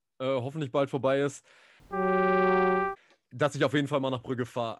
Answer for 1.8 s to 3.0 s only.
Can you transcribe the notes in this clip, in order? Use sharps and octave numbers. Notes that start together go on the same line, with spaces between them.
F#3 G4